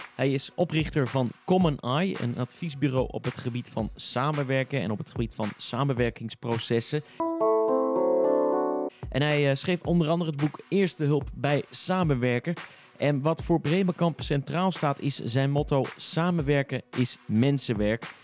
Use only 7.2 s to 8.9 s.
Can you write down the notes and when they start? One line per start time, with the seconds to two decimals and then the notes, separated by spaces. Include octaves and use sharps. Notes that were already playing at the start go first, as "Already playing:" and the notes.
Already playing: E4
7.40 A3
7.68 C4
7.96 F#3
8.24 D4
8.52 F#4